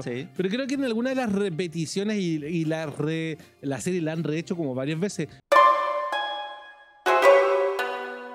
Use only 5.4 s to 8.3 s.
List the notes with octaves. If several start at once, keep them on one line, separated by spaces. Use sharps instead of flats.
D5 C6
G#5
F#4 G#4 C5 E5
G4 B4 C#5
B3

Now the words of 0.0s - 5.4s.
Sí. Pero creo que en alguna de las repeticiones y, la, la serie la han rehecho como varias veces.